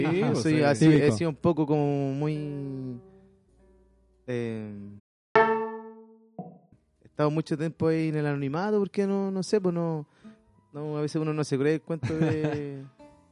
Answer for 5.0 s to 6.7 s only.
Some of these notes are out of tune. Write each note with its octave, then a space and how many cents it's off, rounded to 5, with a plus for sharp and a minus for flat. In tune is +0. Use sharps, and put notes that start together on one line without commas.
A3 +35 A4 +5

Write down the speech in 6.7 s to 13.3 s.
he estado mucho tiempo ahí en el anonimato porque no, no sé, pues no. no a veces uno no se cree el cuento de.